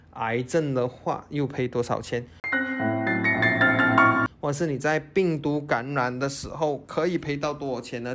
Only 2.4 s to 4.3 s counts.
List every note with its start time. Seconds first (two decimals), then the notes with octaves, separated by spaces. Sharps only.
2.44 C7
2.52 C4 F#6 A#6
2.80 A2
3.06 F#3 A6 C7
3.24 A#6 C#7
3.34 A#1
3.42 A6 C7
3.61 C4 F6 A6
3.79 F6 A6
3.89 A2
3.98 C#6 F6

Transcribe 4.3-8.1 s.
或是你在病毒感染的时候可以赔到多少钱呢？